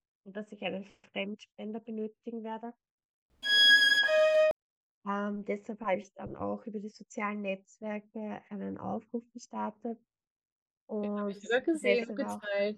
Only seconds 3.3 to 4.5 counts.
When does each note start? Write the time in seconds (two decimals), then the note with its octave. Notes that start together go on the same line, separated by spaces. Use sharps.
3.46 G#6
4.06 D#5